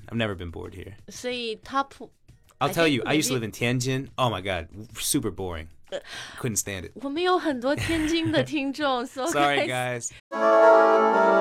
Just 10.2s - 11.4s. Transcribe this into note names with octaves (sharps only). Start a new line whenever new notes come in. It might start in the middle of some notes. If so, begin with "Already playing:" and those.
A3 C#4 E4 C#5
D5
C#5
A#4
G4
A4
G3 C#4 E4 A#4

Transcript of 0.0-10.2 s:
I've never been bored here. 所以 top I'll I tell think you, I used to maybe- live in Tianjin. Oh my god, super boring. Couldn't stand it. 我们有很多天津的听众，so Sorry, guys.